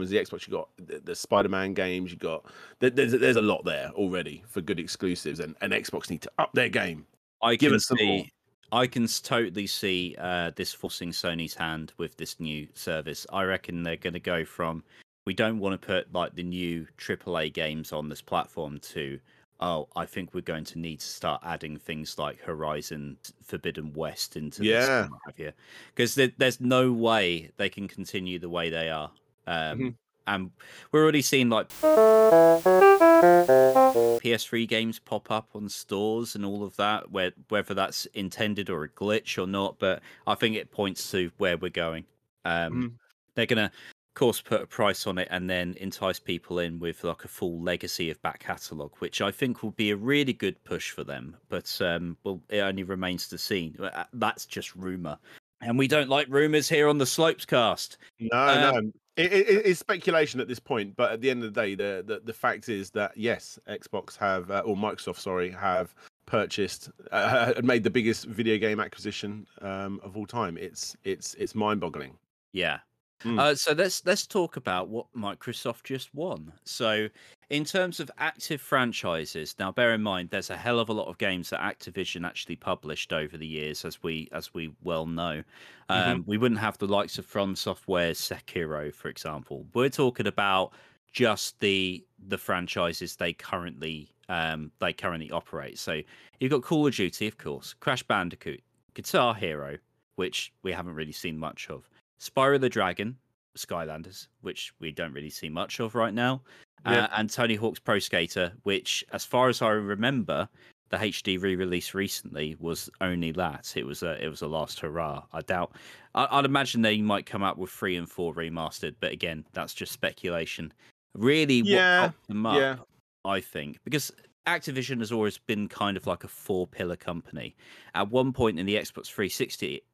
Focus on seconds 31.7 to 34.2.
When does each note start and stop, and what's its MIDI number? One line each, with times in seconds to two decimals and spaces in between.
31.83 31.94 63
31.97 32.31 57
32.31 32.54 52
32.65 32.76 54
32.81 32.94 67
33.01 33.20 64
33.22 33.41 53
33.48 33.69 48
33.75 33.88 60
33.95 34.15 46